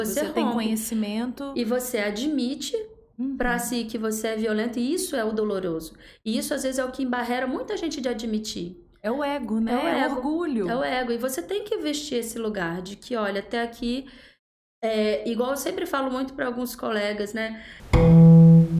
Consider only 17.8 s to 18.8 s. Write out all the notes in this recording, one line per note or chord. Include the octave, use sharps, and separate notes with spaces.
E3